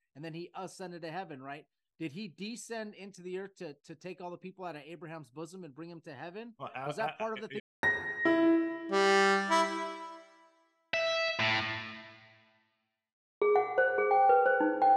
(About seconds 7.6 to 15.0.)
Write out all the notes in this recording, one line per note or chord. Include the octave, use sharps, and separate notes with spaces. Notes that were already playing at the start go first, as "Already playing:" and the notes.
A#6
E4
G3
E4
E5
A2
G#4
F#5
C5
G#4
G5
B4
C5
D#4
G5